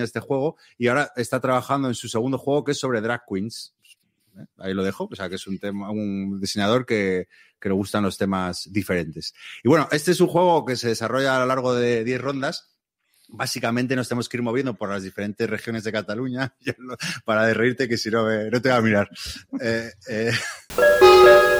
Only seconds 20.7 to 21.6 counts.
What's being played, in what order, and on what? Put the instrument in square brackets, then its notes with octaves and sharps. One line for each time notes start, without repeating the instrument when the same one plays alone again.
[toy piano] B4 D5
[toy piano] F#4 [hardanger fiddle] G#4
[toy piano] B4 D5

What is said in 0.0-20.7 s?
este juego, y ahora está trabajando en su segundo juego, que es sobre drag queens. ¿Eh? Ahí lo dejo, o sea, que es un, tema, un diseñador que, que le gustan los temas diferentes. Y bueno, este es un juego que se desarrolla a lo largo de 10 rondas. Básicamente nos tenemos que ir moviendo por las diferentes regiones de Cataluña, para de reírte que si no, no te va a mirar. Eh, eh,